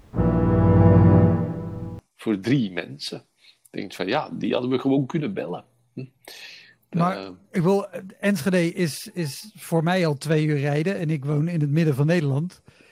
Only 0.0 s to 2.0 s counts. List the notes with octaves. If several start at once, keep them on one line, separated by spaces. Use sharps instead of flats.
A#1 G2 E3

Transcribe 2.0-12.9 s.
voor drie mensen. Ik denk van ja, die hadden we gewoon kunnen bellen. Hm. Maar ik wil, Enschede is, is voor mij al twee uur rijden en ik woon in het midden van Nederland.